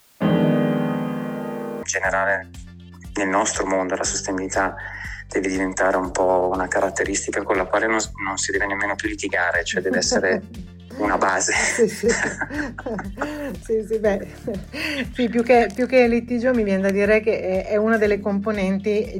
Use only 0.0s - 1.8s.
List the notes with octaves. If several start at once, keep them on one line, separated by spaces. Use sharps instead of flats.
F2 D#3 G#3 B3 D4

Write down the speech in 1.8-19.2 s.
generale nel nostro mondo la sostenibilità deve diventare un po' una caratteristica con la quale non, non si deve nemmeno più litigare, cioè deve essere una base. sì, sì. sì, sì, beh. sì più, che, più, che, litigio mi viene da dire che è una delle componenti